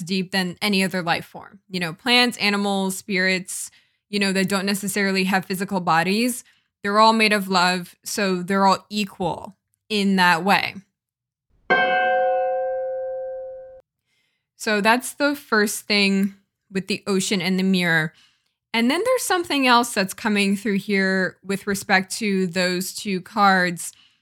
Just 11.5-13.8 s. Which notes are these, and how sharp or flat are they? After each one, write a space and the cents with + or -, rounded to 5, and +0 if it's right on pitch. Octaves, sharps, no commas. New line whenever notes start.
C5 +0 F#5 +0